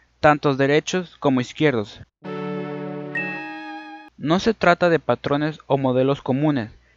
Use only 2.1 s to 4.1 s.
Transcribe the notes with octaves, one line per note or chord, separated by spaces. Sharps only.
D3 F#3 A4
D#4 G#5 A#6 E7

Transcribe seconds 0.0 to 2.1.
tanto derechos como izquierdos.